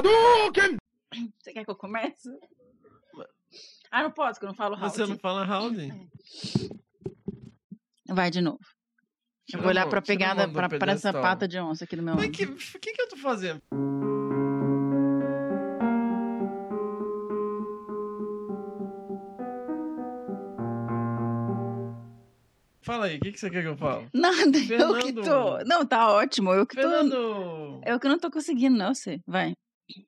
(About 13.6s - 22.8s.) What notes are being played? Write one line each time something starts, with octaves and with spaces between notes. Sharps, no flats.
C#3
G#3
C#3
C#3
C#4
C#4
G3
A#3
G3
G3
G#3
G#3
G#3
G#3
G#3
G#3
G3
G3
G3
B3
D#4
B3
G3
A#2
A#2
A#2
G3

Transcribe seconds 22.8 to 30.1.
Fala aí, o que, que você quer que eu fale? Nada, eu que Fernando- tô. Não, tá ótimo. Eu que tô. Fernando. Eu que não tô conseguindo, não, você. Vai.